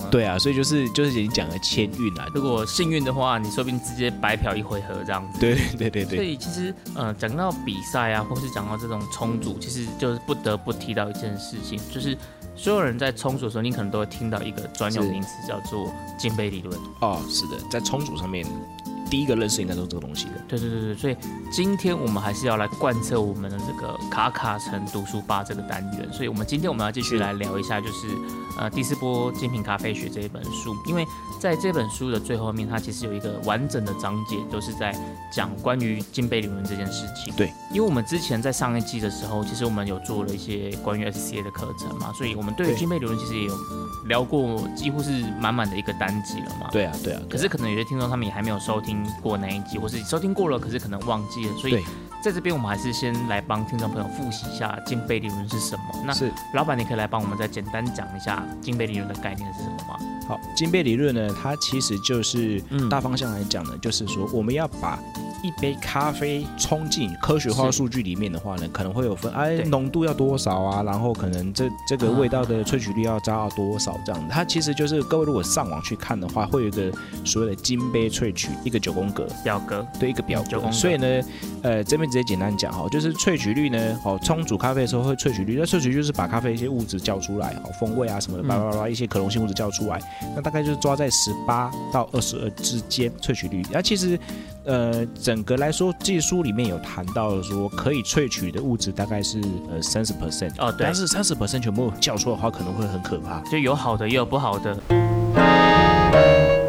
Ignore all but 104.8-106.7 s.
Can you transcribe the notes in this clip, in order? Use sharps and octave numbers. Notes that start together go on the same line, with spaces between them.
A2 F3
D3 F3 C4 D#4 G#4 C5 F5
F#1 D#2 F3
D#2 D3 D#3 E4 C#5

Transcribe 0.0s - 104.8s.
对啊，所以就是就是已经讲了签运啊，如果幸运的话，你说不定直接白嫖一回合这样子。对对对对。所以其实呃，讲到比赛啊，或是讲到这种冲组，其实就是不得不提到一件事情，就是所有人在冲煮的时候，你可能都会听到一个专有名词，叫做金杯理论。哦，是的，在冲煮上面。第一个认识应该都是这个东西的，对对对对，所以今天我们还是要来贯彻我们的这个卡卡城读书吧这个单元，所以我们今天我们要继续来聊一下，就是呃第四波精品咖啡学这一本书，因为在这本书的最后面，它其实有一个完整的章节，都是在讲关于金杯理论这件事情。对，因为我们之前在上一季的时候，其实我们有做了一些关于 SCA 的课程嘛，所以我们对于金杯理论其实也有 聊过，几乎是满满的一个单集了嘛。对啊，对啊。可是可能有些听众他们也还没有收听。过那一集，或是收听过了，可是可能忘记了，所以在这边我们还是先来帮听众朋友复习一下金杯理论是什么。那是老板，你可以来帮我们再简单讲一下金杯理论的概念是什么吗？好，金杯理论呢，它其实就是大方向来讲呢，就是说我们要把。一杯咖啡冲进科学化数据里面的话呢，可能会有分，哎，浓度要多少啊？然后可能这这个味道的萃取率要加到多少这样子？它其实就是各位如果上网去看的话，会有一个所谓的金杯萃取一个九宫格表格，对，一个表格。所以呢，呃，这边直接简单讲哈，就是萃取率呢，哦，冲煮咖啡的时候会萃取率，那萃取就是把咖啡一些物质叫出来，哦，风味啊什么的，叭叭叭一些可溶性物质叫出来，那大概就是抓在十八到二十二之间萃取率。那其实。呃，整个来说，技术里面有谈到说，可以萃取的物质大概是呃三十 percent 哦，对，但是三十 percent 全部叫错的话，可能会很可怕，就有好的也有不好的。